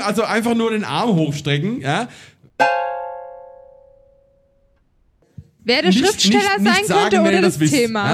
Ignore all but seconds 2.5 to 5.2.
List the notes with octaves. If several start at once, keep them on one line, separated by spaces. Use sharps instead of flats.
C5 C#5 F5 G#5 A5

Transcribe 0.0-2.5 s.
Also einfach nur den Arm hochstrecken, ja?